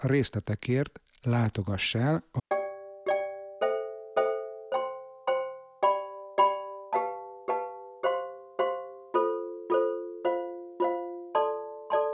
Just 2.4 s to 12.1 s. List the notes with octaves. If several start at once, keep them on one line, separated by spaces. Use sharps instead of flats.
G4 D5 G5
G4 D5 G5
A4 C5 E5 G5
A4 C5 E5 G5
C5 G5 C6
C5 G5 C6
G4 D5 G5 B5
G4 D5 G5 B5
G4 B4 F5 A5
G4 B4 F5 A5
G4 C5 F5 C6
G4 C5 F5 C6
F4 A4 C5
F4 A4 C5
F4 C5 F5
F4 C5 F5
A4 D5 A5 C6
A4 D5 A5 C6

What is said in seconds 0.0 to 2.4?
a részletekért látogass el a